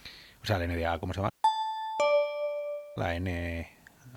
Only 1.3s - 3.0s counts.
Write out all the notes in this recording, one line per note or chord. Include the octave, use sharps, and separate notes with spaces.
A5
D5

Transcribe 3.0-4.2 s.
La N...